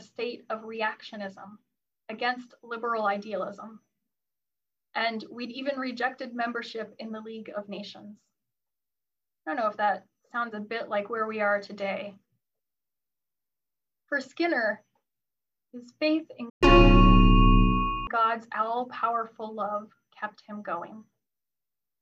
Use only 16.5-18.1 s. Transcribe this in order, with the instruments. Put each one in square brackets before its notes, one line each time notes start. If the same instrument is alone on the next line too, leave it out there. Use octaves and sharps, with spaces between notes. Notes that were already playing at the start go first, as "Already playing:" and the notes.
[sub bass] D1 [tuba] B1 [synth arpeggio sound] C#4 F4 [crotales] C#6 D#7 F7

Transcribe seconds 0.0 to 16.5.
state of reactionism against liberal idealism. And we'd even rejected membership in the League of Nations. I don't know if that sounds a bit like where we are today. For Skinner, his faith in